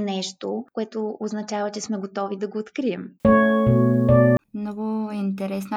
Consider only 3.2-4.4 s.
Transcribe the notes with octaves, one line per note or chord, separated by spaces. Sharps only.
A3 C#5
B2
B2 D5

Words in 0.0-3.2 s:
нещо, което означава, че сме готови да го открием.